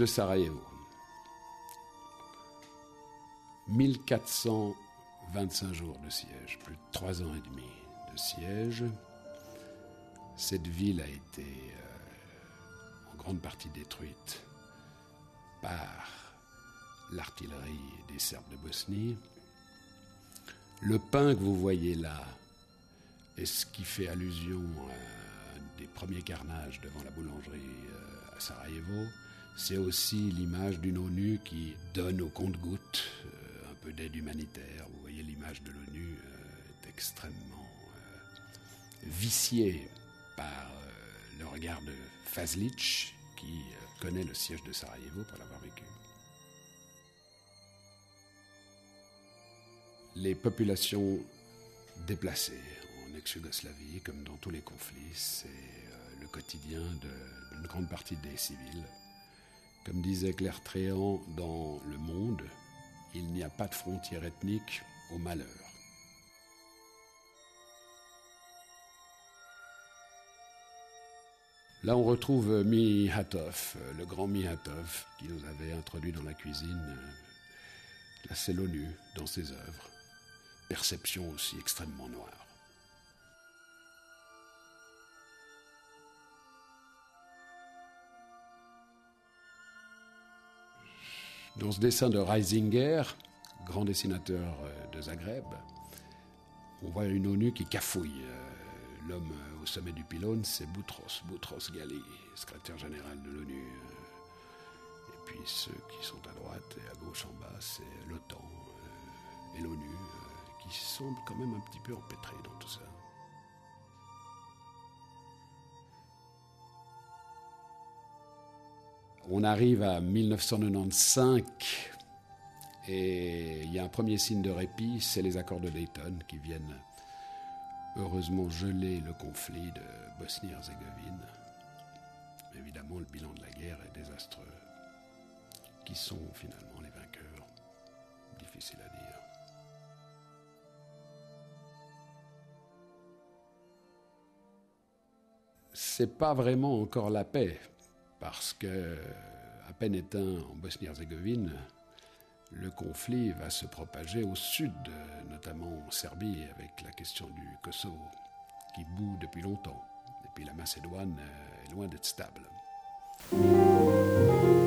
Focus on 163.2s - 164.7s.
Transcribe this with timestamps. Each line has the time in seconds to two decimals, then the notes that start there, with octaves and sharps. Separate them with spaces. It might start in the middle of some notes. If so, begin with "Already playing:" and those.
163.32 G2 F3 F4
163.43 F4
163.54 G4
163.64 G4
163.73 G2 D#3 A#4
163.87 C5
164.01 C5
164.15 F2 C3 F3 A#4
164.29 G#4
164.43 F4